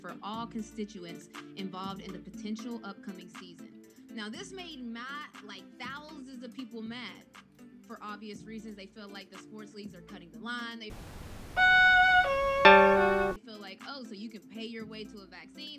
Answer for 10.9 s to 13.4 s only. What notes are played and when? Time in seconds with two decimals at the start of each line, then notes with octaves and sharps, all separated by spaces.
11.58 F#5
12.27 C#5
12.65 G3 A5
12.98 F#4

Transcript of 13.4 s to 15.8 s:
feel like, oh, so you can pay your way to a vaccine.